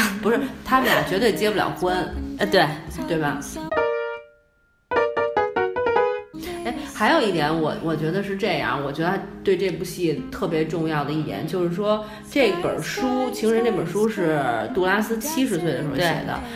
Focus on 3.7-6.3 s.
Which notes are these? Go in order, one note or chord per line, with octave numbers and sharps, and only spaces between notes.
D#5
A#4 D5
B4
A#4 D5
A#4 D5
G#4 B4
F#4 A#4
B4
A#4
G#4 B4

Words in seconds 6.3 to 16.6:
哎，还有一点，我我觉得是这样，我觉得对这部戏特别重要的一点就是说，这本书《情人》这本书是杜拉斯七十岁的时候写的，